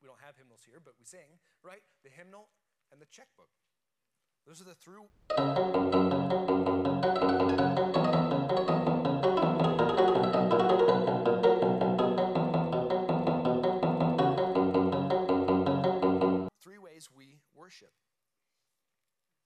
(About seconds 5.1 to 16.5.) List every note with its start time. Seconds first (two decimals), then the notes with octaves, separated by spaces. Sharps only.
5.30 D#5
5.38 C#3 E5
5.56 F#3
5.74 F#2
5.93 F#2 E5
6.11 C#3
6.31 F#3
6.48 F#2
6.67 F#2
6.85 C#3
7.03 F#3 F#5
7.16 E5
7.22 F#2
7.29 F#5
7.40 F#2
7.49 G#5
7.58 C#3 F#5
7.77 F#3
7.94 E2 C#5
8.05 D#5
8.13 E2 E5
8.31 C#3
8.50 F#3
8.57 C#5
8.68 E2 D#5
8.87 E2
9.05 C#3
9.23 F#3 F#4
9.37 E4
9.43 E2
9.60 E2 G#4
9.79 A#2 A#4
9.89 G#4
9.97 F#3 F#4
10.08 G#4
10.15 B1
10.24 E5
10.33 B1 D#5
10.51 A#2 E4
10.60 F#4
10.69 F#3 G#4
10.80 A#4
10.88 B1 B4
11.07 B1
11.26 A#2
11.44 F#3 A#4
11.62 B1
11.81 B1
11.99 B2 G#4
12.18 F#3
12.36 E2
12.54 E2
12.73 B2
12.90 F#3
13.09 E2
13.27 E2
13.45 B2
13.64 F#3
13.83 E2
14.01 E2
14.19 C#3 F#4
14.38 F#3
14.56 F#2
14.75 F#2
14.93 C#3
15.10 F#3
15.29 F#2
15.48 F#2
15.67 C#3
15.84 F#3
16.03 F#2
16.21 F#2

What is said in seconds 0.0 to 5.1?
we don't have hymnals here, but we sing, right? The hymnal and the checkbook. Those are the three,